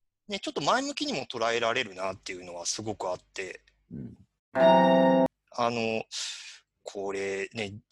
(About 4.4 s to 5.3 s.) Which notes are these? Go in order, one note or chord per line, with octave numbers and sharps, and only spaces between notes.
C3 E3 F#3 A#5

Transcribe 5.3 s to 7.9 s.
あの、これね、